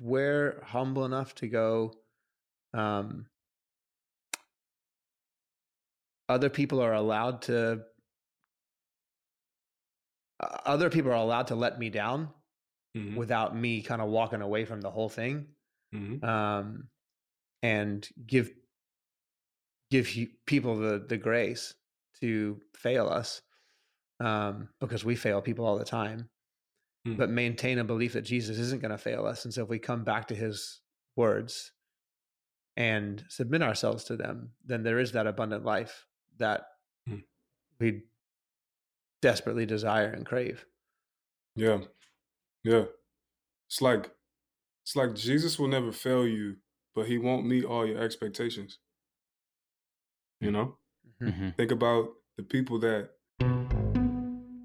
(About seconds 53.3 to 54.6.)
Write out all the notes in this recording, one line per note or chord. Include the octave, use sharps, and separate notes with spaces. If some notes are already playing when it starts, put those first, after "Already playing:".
B2
G#1
B3